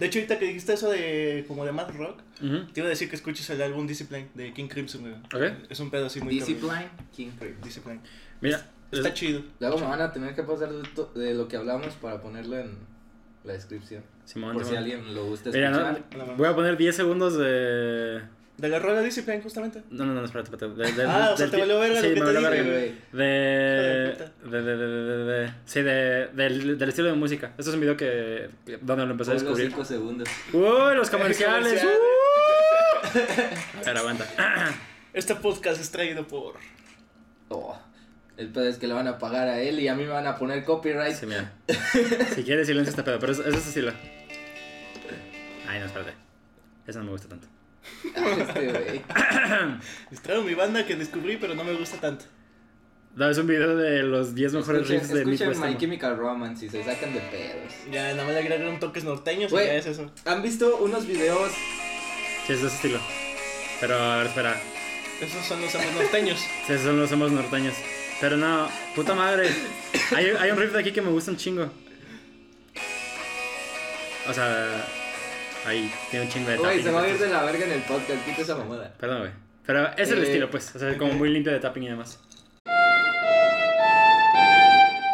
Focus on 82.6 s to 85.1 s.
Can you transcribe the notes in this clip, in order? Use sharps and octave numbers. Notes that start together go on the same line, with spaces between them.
F5
E5
A5
G5